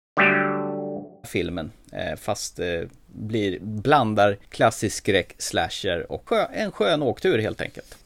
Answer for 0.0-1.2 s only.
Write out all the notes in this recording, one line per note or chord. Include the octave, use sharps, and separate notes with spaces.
D3 F#3 G3 A3 G4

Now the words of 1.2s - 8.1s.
filmen. Fast blir, blandar klassisk skräck, slasher och en skön åktur helt enkelt.